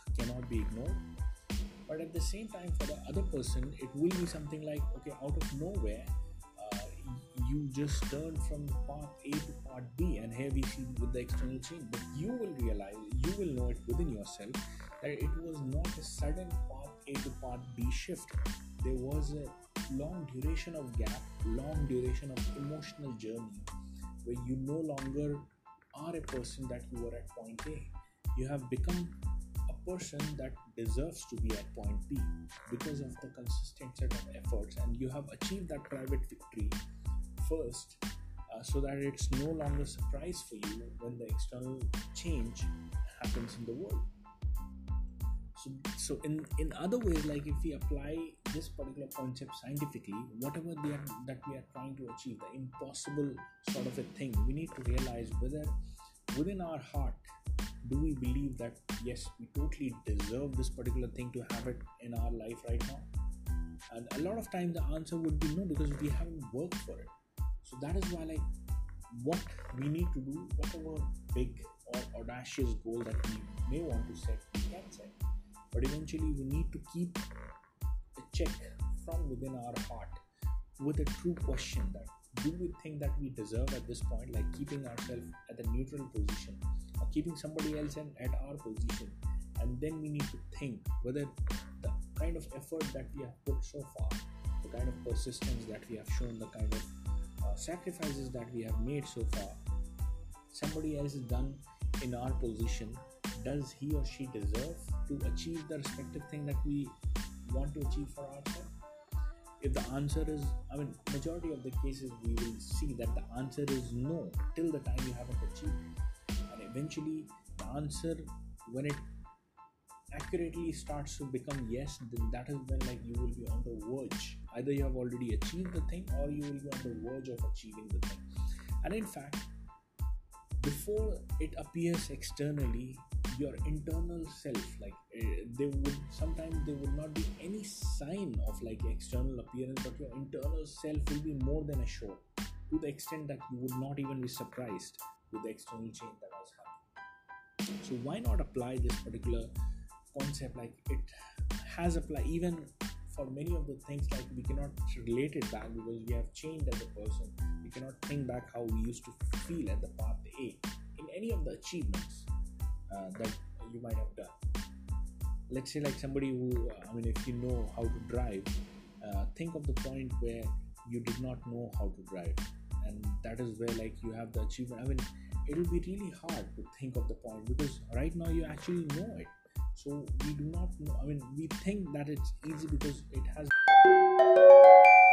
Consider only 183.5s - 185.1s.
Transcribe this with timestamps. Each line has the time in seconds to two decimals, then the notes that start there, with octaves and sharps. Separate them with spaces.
183.51 G6
183.68 G5
183.85 F#4
184.19 E5
184.36 C#5
184.50 G#5
184.64 F#5
184.85 D7